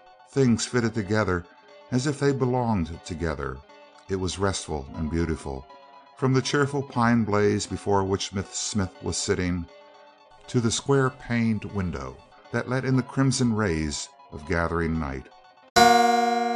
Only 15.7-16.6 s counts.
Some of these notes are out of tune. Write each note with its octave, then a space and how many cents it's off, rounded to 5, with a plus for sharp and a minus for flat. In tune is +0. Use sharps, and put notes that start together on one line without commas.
A#3 +10 F#4 -35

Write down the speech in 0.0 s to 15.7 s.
Things fitted together as if they belonged together. It was restful and beautiful. From the cheerful pine blaze before which Miss Smith was sitting to the square paned window that let in the crimson rays of gathering night.